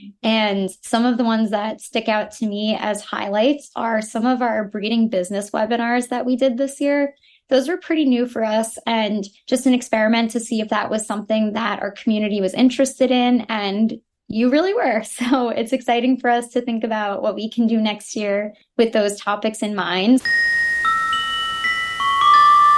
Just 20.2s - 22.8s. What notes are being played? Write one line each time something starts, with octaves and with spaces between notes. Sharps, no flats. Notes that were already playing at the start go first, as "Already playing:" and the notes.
A#6
E6
F#7
B6
C#6
D6
A6